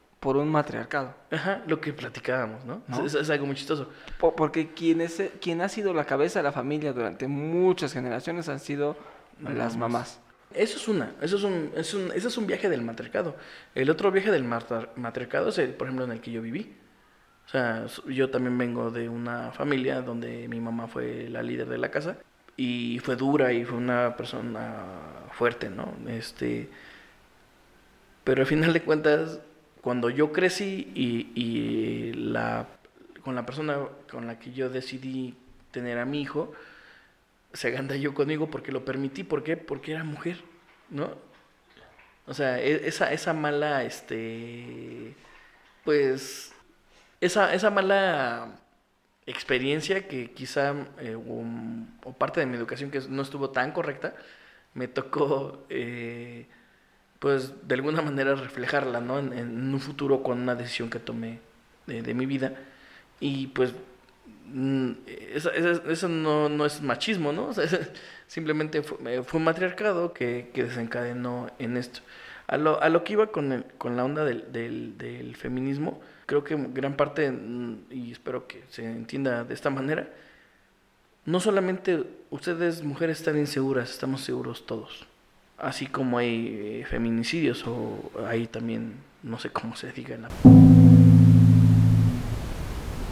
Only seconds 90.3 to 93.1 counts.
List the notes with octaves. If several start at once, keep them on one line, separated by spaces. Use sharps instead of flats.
A2 E3 B3 C4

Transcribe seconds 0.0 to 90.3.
por un matriarcado. Ajá, lo que platicábamos, ¿no? Es, algo muy chistoso. porque quien, es, quien ha sido la cabeza de la familia durante muchas generaciones han sido las mamás. Eso es una, eso es un, es un, ese es un viaje del matriarcado. El otro viaje del matriarcado es el, por ejemplo, en el que yo viví. O sea, yo también vengo de una familia donde mi mamá fue la líder de la casa y fue dura y fue una persona fuerte, ¿no? Este, pero al final de cuentas cuando yo crecí y, con la persona con la que yo decidí tener a mi hijo, se yo conmigo porque lo permití. ¿Por qué? Porque era mujer, ¿no? O sea, e, esa, mala, este, pues, esa, esa mala experiencia que quizá, eh, o, parte de mi educación que no estuvo tan correcta, me tocó... Eh, pues de alguna manera reflejarla, ¿no? En, un futuro con una decisión que tomé de, mi vida. Y pues mm, eso, no, es machismo, ¿no? simplemente fue, fue, un matriarcado que, desencadenó en esto. A lo, a lo que iba con, con la onda del, del, del, feminismo, creo que gran parte, mm, y espero que se entienda de esta manera, no solamente ustedes mujeres están inseguras, estamos seguros todos así como hay eh, feminicidios o hay también, no sé cómo se diga en la